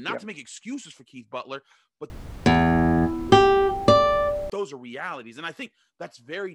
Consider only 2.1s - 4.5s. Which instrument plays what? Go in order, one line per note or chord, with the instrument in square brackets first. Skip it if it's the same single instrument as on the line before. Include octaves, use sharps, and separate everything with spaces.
[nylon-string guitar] E2
G4
D5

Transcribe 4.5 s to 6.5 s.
those are realities. And I think that's very